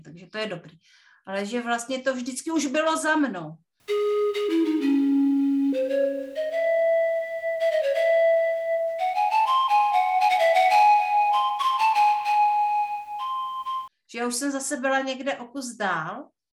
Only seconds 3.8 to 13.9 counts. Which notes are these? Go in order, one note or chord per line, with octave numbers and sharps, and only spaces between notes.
G#4
G#4
E4
D#4
C#4
C5
C#5
D#5
E5
E5
D#5
C#5
E5
F#5
G#5
A5
C6
G#5
F#5
G#5
F#5
E5
F#5
G#5
C6
C#6
C6
A5
G#5
G#5
C6
C6